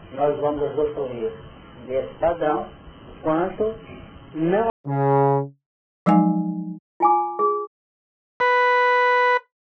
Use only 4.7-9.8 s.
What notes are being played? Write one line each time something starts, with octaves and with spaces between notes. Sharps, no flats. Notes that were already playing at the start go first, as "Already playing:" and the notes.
C#3
F3 F#3 G#3 D#4 G#5
F4 G#5 D6
G#4
B4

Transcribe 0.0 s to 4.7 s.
nós vamos usufruir desse padrão quanto não